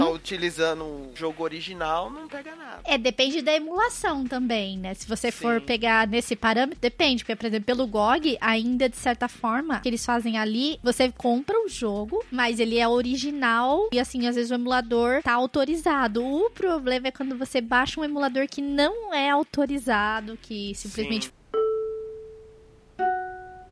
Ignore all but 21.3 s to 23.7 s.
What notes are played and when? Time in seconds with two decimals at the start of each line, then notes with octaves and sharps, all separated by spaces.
21.54 A4
22.99 F#4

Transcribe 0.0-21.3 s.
tá utilizando o jogo original, não pega nada. É, depende da emulação também, né? Se você for Sim. Pegar nesse parâmetro, depende, porque, por exemplo, pelo GOG, ainda de certa forma, que eles fazem ali, você compra o jogo, mas ele é original e assim, às vezes o emulador tá autorizado. O problema é quando você baixa um emulador que não é autorizado, que simplesmente Sim.